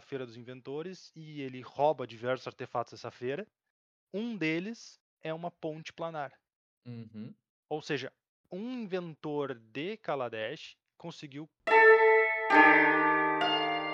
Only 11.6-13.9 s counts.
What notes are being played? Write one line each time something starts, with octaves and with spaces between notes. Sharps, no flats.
A4 E5
D#3 D4 G4
F5